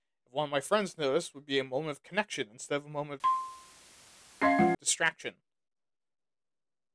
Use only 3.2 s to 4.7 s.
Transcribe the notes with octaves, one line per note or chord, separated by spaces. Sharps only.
C6
C#4 D#5 F5 C6 G#6 C7
F3 F#5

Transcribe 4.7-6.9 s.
of distraction.